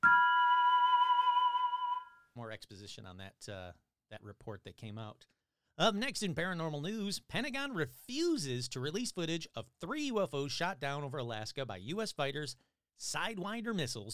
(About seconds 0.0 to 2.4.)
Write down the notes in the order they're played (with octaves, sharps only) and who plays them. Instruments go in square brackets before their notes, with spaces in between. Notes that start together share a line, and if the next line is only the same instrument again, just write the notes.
[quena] B5 [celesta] F6 G#6